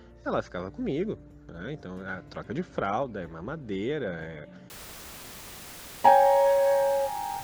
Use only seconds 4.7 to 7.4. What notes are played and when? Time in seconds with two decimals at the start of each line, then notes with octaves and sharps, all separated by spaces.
6.04 C#5 G5 G#5 A#5